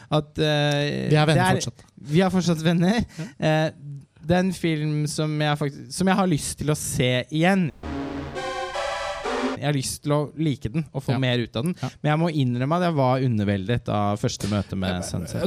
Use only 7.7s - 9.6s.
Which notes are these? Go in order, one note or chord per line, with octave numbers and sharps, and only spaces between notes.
D#2 C#3
F#4 C5 G5
C#5 D5 E5 G5 G#5 B5
B3 C4 F#4 G#4 A#4 D5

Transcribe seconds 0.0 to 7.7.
At eh, Vi er venner det fortsatt. Vi er fortsatt venner. Eh, det er en film som jeg, faktisk, som jeg har lyst til å se igjen.